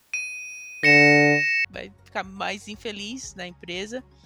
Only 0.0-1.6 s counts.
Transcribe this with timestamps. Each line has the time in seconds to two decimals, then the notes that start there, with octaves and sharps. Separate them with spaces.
0.14 D#7
0.83 D3 A#6 C#7 E7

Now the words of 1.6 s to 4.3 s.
vai ficar mais infeliz na empresa